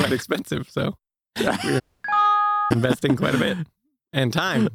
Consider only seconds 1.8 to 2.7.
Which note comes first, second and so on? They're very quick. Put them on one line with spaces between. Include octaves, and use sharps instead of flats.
G#6 G#5 D#6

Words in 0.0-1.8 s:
quite expensive, so we're